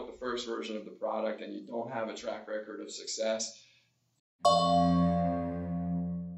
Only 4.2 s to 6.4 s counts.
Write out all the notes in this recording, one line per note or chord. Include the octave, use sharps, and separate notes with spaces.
F2 D5 F5 C#6